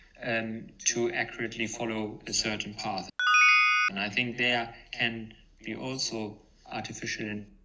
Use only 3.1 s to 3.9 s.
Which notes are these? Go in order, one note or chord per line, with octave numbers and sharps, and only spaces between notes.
F#6
D#6
D#7
C#7
C7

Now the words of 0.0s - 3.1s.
um, to accurately follow a certain path.